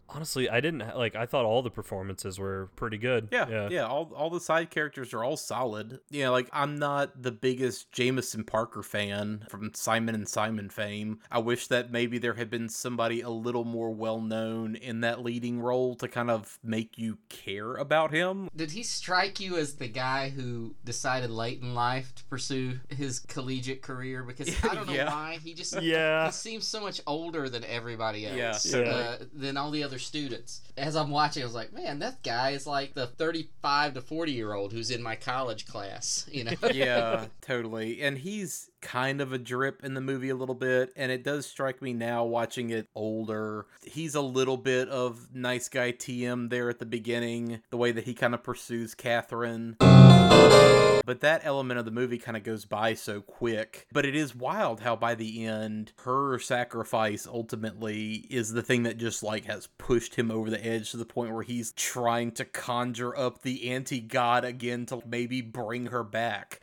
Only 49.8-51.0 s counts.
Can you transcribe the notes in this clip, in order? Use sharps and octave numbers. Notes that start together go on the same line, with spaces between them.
F#2 C3 D#3
F4
A1 D#3 B3 D4 C5 D#5
G#4 A#4 C5 D5 D#5 A#5